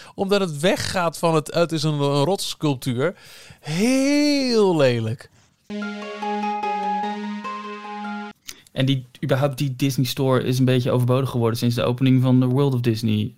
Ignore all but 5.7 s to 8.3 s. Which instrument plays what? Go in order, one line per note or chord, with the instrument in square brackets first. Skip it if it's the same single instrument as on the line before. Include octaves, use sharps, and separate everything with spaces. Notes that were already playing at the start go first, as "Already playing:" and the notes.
Already playing: [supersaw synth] G#3
[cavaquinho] F5
C#5
G#4
G#4
[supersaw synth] G3 [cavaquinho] G#4
[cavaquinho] G#5
[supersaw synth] G#3 [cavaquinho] A#5
[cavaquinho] A#5
[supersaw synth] G#3 [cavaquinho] C5
[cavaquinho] C5
G#5
F5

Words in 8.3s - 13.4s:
En die, überhaupt die Disney Store is een beetje overbodig geworden... sinds de opening van de World of Disney...